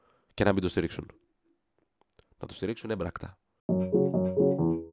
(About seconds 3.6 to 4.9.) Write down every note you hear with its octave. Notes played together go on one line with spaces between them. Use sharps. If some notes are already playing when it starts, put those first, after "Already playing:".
F#2
C#3 F#3
F#2
C#3 F#3
E2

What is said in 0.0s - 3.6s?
Και να μην το στηρίξουν. Να το στηρίξουν έμπρακτα